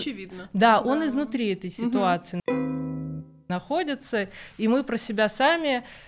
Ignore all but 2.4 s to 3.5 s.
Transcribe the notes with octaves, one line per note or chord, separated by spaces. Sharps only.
D#2 C4 B4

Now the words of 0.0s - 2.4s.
очевидно. Да, да, он изнутри этой ситуации uh-huh.